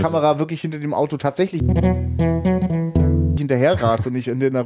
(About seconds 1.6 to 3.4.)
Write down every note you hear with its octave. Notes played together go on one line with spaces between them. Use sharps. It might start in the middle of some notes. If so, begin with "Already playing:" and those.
Already playing: E2 B2
F#3
E3
F#3
E3
F#3
F#3
E3
E2 D3 E3